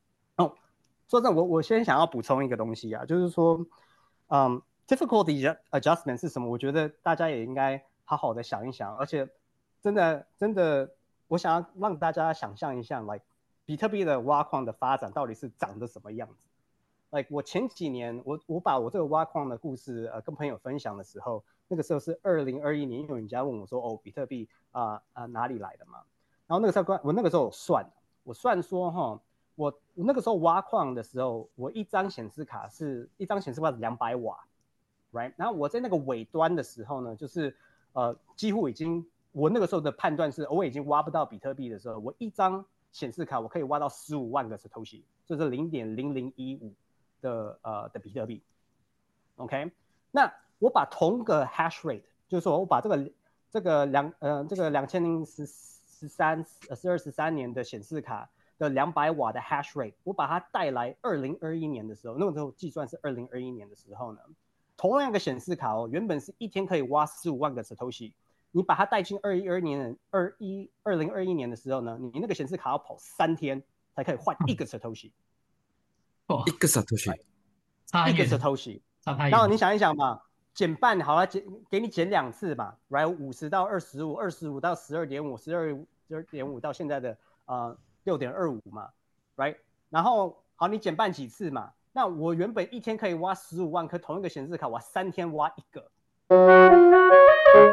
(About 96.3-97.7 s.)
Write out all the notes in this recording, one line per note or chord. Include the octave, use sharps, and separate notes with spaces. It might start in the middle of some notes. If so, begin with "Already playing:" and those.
Already playing: F#3
F#4
F4
F#4
C#5
D#5
C#5
G#3